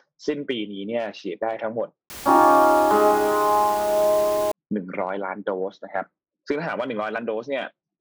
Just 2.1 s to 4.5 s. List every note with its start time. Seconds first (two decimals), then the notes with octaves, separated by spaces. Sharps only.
2.26 C#4 D#4 F4 G4
2.90 G#3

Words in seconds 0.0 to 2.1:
สิ้นปีนี้เนี่ยฉีดได้ทั้งหมด